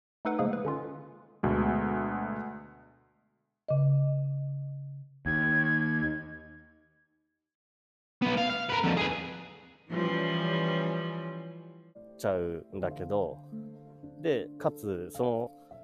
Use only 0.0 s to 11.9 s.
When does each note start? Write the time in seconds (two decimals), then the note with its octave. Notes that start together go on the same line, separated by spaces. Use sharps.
0.25 A3 D#4 A4 B4 F#5
0.39 C#3 F3 G#3 A#3 G#4
0.53 B4
0.65 D3 C#4 F4
1.43 D2 B2 G#3
3.68 C#3 D#5
5.26 D#2 G#6
8.22 B1 B3
8.38 F5
8.50 F5
8.70 A#4 B4
8.84 F2 D3
8.97 G#4 B4
9.91 E3 F3 G3 C#4